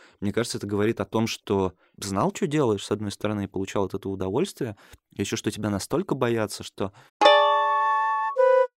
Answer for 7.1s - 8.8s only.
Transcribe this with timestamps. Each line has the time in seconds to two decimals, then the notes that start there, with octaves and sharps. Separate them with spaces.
7.21 G#4 D5 A5 C#6
8.37 B4 C5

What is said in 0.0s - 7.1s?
мне кажется, это говорит о том, что знал, что делаешь, с одной стороны, и получал от этого удовольствие, еще что тебя настолько боятся, что